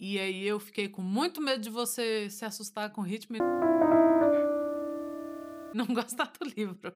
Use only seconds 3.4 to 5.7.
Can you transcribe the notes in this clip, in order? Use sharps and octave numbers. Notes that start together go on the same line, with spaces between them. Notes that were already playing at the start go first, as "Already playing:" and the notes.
Already playing: C4 D4 F4
E4
D#4
E4
D4